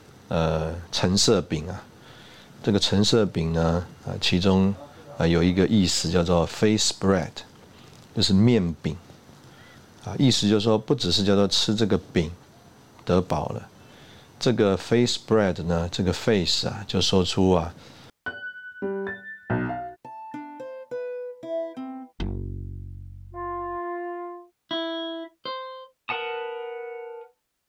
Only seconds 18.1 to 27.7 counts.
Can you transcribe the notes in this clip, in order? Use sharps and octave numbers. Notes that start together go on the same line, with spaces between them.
F#6
G3
A6
B1
F5
A5
D4
C5
B4
E4
C4
F#1
F4
E4
C5
A#4 B4 F#5 A5 D#6